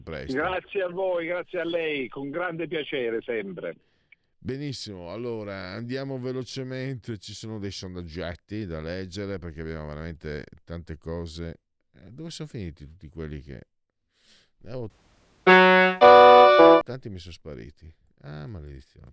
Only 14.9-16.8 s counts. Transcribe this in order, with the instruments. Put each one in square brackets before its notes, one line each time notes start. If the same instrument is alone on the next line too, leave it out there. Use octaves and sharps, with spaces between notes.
[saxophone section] F#3
[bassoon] B3 [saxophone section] F#4 D5
[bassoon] E3